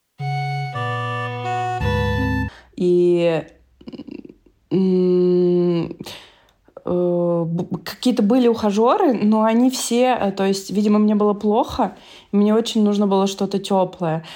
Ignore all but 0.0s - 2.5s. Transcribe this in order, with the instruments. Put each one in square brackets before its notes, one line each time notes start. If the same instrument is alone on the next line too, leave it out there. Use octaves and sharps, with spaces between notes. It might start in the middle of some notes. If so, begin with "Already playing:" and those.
[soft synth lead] C#3 [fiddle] F#5
[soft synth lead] A#2 [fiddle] B3 [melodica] D5
[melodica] F#4
[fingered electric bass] D2 G#2 [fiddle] B4 [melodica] A5
[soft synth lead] C4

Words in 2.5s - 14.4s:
И какие-то были ухажеры, но они все, э, то есть, видимо, мне было плохо, мне очень нужно было что-то теплое.